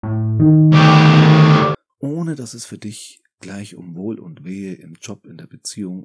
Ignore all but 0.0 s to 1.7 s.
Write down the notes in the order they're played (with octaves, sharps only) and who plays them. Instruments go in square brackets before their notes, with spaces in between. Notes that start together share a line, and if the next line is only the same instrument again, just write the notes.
[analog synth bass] A2
D#3
[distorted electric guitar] D2 G4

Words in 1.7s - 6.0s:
ohne dass es für dich gleich um Wohl und Wehe im Job, in der Beziehung